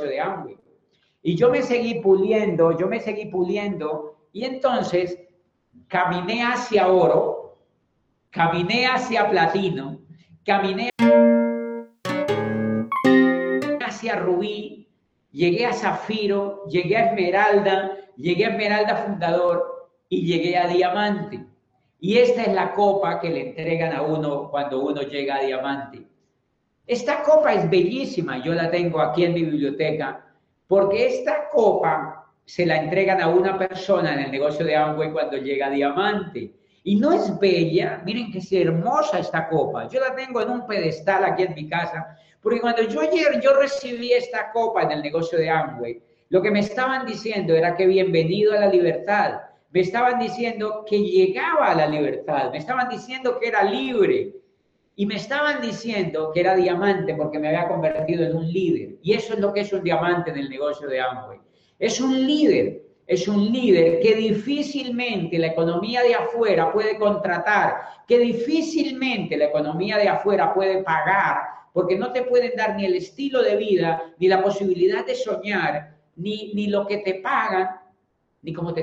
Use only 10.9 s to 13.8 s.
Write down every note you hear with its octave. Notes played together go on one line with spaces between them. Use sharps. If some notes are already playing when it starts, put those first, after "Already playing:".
A#3 D5
F#3 D4
D2 A2 G#4
C6 C#6
F3 C4 G4 A#6
D4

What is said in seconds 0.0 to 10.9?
de Amway. Y yo me seguí puliendo, yo me seguí puliendo y entonces caminé hacia oro, caminé hacia platino, caminé